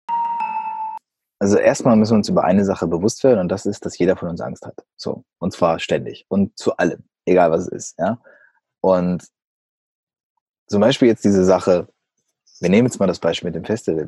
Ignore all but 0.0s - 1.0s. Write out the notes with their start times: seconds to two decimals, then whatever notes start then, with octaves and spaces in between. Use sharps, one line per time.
0.09 A#5
0.25 A#5
0.40 A5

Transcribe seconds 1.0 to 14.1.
also erstmal müssen wir uns über eine Sache bewusst werden und das ist, dass jeder von uns Angst hat. So und zwar ständig und zu allem, egal was es ist. Ja. Und zum Beispiel jetzt diese Sache. Wir nehmen jetzt mal das Beispiel mit dem Festival.